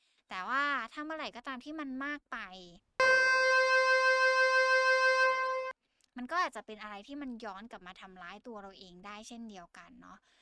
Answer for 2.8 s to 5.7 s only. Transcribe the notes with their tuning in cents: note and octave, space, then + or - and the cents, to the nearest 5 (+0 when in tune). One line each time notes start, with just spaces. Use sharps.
C5 -10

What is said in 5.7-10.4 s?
มันก็อาจจะเป็นอะไรที่มันย้อนกลับมาทำร้ายตัวเราเองได้เช่นเดียวกันเนาะ